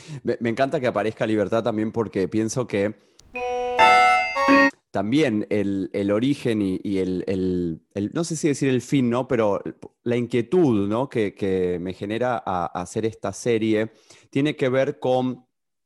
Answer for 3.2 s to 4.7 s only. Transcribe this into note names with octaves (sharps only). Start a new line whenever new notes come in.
B3 D#7
E5 F#5 A5 C7 E7 F7
C#5 A#5
C#4 C#6 A#6 D#7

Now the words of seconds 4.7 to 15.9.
también el, el origen y, y el, el- el- no sé si decir el fin, ¿no? Pero la inquietud, ¿no? que, que me genera a, a hacer esta serie tiene que ver con